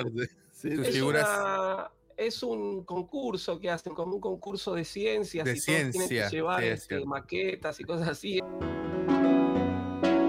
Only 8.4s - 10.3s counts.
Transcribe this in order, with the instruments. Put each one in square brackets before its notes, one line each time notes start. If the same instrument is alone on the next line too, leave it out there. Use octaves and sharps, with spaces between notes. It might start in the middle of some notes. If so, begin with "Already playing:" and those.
Already playing: [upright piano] F#3 [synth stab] C#4 E4
[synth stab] E2 [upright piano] E3
[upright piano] E3
F#3
[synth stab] E3 C#4 E4
[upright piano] B3
[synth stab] F#2 [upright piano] B3
[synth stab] F#3 C#4 E4